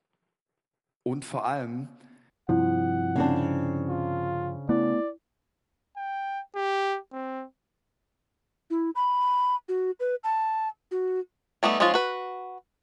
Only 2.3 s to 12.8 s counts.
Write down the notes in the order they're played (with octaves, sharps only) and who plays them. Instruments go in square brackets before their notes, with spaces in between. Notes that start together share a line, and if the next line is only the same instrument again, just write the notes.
[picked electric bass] G2 C3 F3 [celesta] E4 [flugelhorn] F#5
[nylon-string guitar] C#3 C4 D4
[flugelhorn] F4
[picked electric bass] A3 B3 [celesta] E4 [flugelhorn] D5
[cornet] G5
G4
C4
[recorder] E4
B5
F#4
B4
A5
F#4
[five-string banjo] G3 A3 B3 D#4
F3 G#3 C#4 D#4 F4
F#4 B4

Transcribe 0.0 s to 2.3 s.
Und vor allem